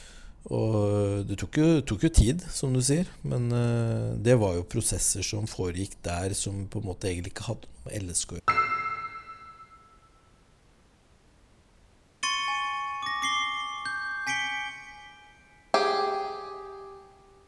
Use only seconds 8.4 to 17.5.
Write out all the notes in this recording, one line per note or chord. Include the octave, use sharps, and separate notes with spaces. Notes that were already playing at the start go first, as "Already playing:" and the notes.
E6 C7
C6 C#6 A6 C#7 D#7 G7
G#5
D6 A#6
D6 C7 G7
G6
G#5 B6 C#7 D7 G7
G4 G#4